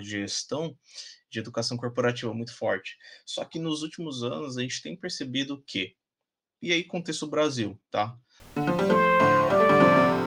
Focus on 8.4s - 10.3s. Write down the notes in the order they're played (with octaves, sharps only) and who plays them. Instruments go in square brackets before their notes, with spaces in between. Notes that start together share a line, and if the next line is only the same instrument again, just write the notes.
[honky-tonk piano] D3
F3
G3
[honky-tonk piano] F3 A3 [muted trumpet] C5
[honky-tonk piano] A2 D3
[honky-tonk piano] G3 [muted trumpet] D5
[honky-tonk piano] A3
D3 G3
C3 F3
C3